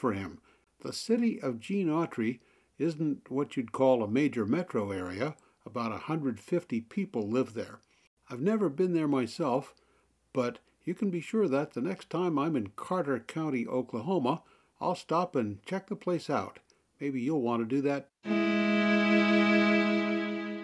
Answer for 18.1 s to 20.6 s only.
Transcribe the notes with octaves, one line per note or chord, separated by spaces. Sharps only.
G#3 E4